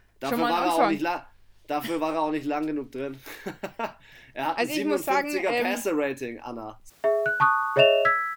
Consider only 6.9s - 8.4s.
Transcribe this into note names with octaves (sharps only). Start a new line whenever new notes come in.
G#4 E5
F#6
A5 C#6 D#6 F#6
G#4 C#5 D#5 E5 E7 F7
E6 G#6 B6